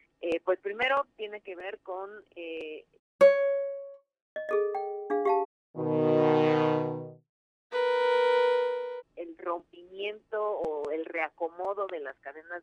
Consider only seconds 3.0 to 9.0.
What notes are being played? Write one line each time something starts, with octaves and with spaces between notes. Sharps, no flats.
C#5
D#5
G#4 A4 D#5
G5
D4 G#4 F5
G4 F5 A5
B2 D#3
A#4 B4